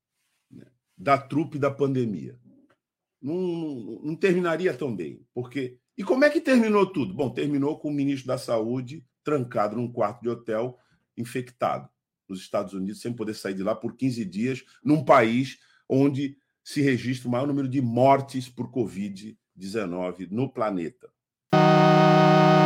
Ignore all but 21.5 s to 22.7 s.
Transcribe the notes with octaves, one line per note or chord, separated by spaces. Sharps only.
D#3 F#3